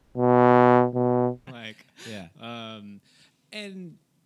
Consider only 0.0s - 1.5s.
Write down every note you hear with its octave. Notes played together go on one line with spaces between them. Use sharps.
B2
B2